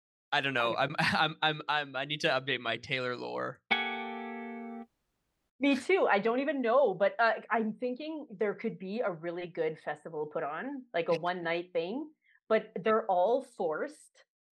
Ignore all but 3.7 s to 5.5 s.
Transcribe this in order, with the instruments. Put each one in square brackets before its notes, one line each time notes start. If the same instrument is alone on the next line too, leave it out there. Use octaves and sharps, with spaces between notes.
[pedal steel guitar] A#3 G4 A4 F#5 G#5